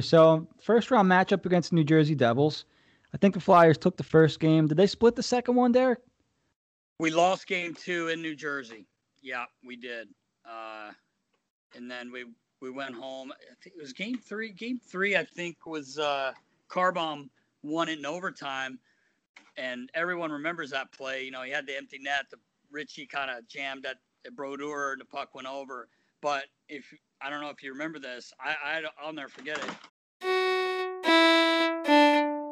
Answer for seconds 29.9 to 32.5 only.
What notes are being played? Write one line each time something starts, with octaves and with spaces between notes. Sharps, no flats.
F#4
E4
D4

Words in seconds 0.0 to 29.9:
So first round matchup against New Jersey Devils. I think the Flyers took the first game. Did they split the second one, Derek? We lost game two in New Jersey. Yeah, we did. Uh, and then we we went home. I think it was game three. Game three, I think, was uh, Car Bomb won it in overtime, and everyone remembers that play. You know, he had the empty net. The Richie kind of jammed at, at Brodeur, and the puck went over. But if I don't know if you remember this, I, I I'll never forget it.